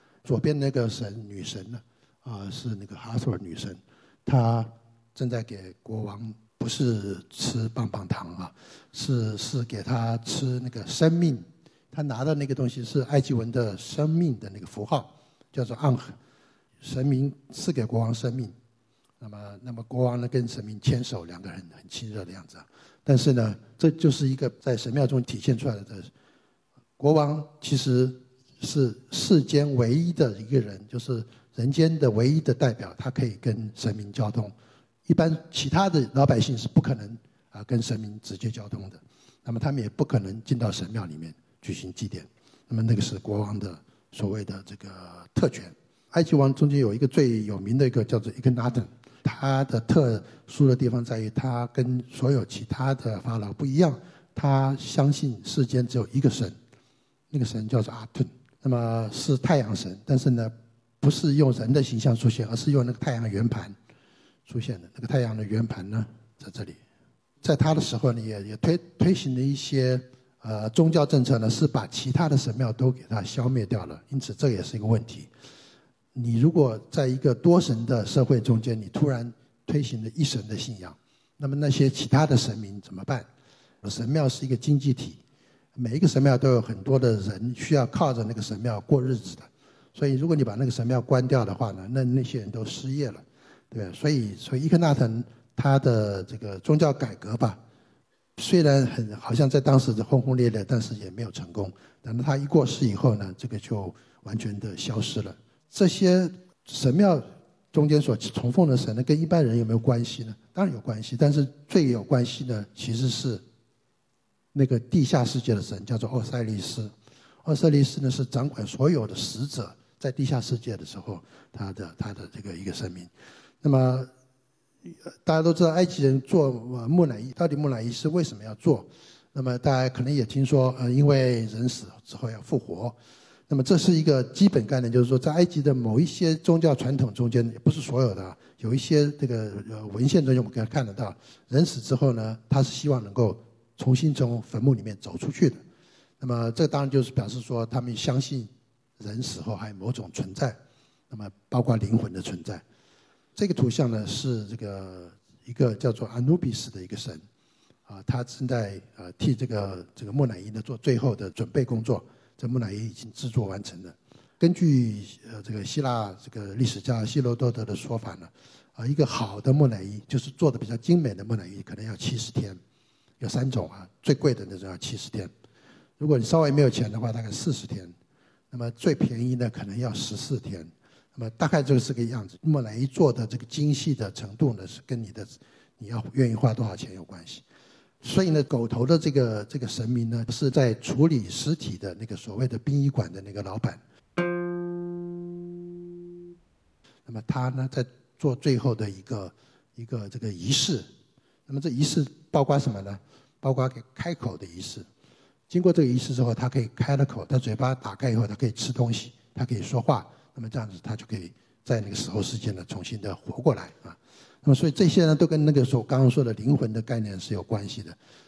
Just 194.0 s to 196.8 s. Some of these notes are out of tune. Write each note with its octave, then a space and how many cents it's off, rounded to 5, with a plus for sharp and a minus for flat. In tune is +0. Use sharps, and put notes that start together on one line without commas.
F3 +0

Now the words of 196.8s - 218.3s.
那么他呢在做最后的一个一个这个仪式。那么这仪式包括什么呢？包括给开口的仪式。经过这个仪式之后，他可以开了口，他嘴巴打开以后，他可以吃东西，他可以说话。那么这样子，他就可以在那个时候世界呢重新的活过来啊。那么所以这些呢，都跟那个时候刚刚说的灵魂的概念是有关系的。